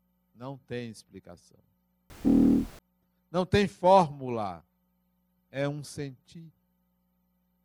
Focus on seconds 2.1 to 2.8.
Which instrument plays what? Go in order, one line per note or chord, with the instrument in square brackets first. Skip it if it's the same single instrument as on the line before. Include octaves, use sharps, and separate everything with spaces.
[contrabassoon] D#1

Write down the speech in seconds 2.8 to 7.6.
Não tem fórmula. É um sentir.